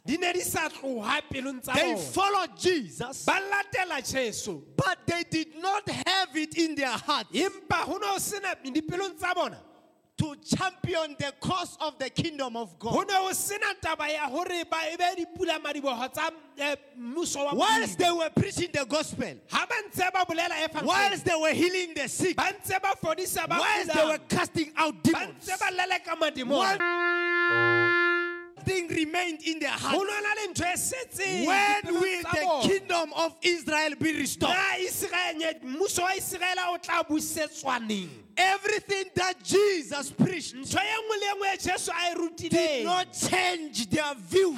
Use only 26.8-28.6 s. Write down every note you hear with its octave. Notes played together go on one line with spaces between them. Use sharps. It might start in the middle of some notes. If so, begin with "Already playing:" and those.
Already playing: F4
A#2